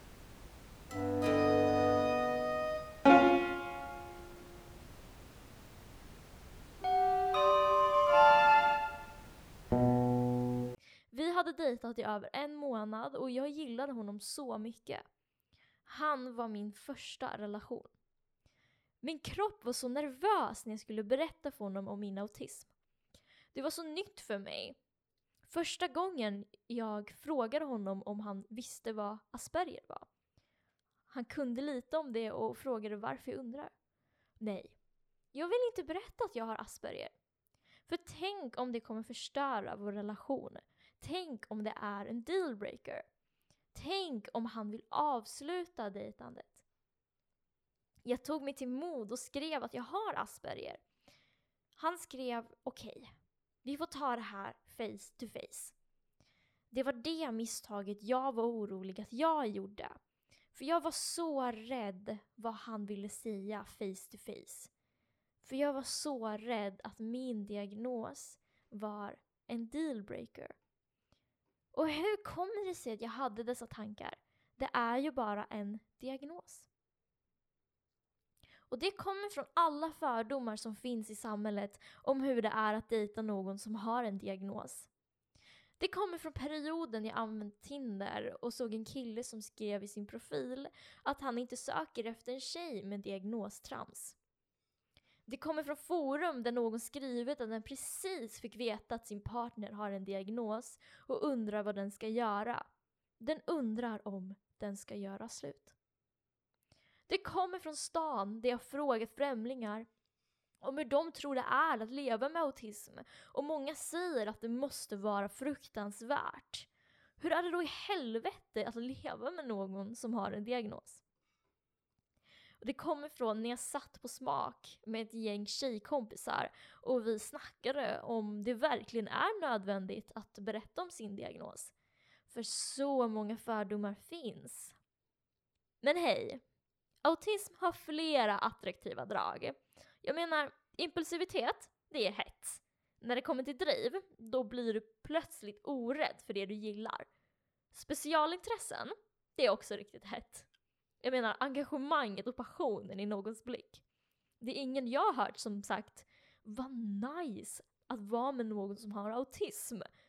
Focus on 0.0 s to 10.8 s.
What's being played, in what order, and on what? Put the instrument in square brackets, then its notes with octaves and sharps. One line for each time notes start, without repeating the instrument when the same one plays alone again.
[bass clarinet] G2 [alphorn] B3 [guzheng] E5
[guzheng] D3 C4 E4 [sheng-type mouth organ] D#5 D#6
[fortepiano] C#4 F4
[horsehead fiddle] G4 [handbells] F#5
[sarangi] D5 [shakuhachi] C6 [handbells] D#6
[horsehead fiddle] F5 A5
[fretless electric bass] B2